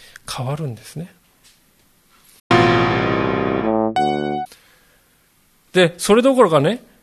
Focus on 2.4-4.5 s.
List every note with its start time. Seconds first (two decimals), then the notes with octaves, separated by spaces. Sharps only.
2.51 A1 F2 B2 F4
2.88 C2
3.63 A2
3.96 D2 F#5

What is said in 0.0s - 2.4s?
変わるんですね。